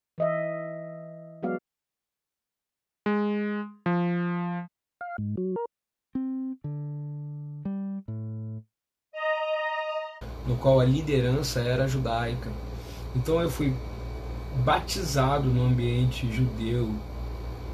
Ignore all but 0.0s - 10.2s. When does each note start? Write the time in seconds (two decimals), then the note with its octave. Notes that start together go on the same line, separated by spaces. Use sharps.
0.18 E3 D#5 E5
1.43 F#3 G#3 B3 F#4 D5 F5
3.06 G#3
3.86 F3
5.01 F5
5.18 G#2
5.37 F#3
5.56 A#4
6.15 C4
6.64 D3
7.65 G3
8.08 A2
9.12 D#5 A#5